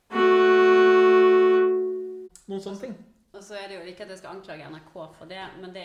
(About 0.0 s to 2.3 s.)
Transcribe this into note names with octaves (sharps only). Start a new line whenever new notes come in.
A3 F#4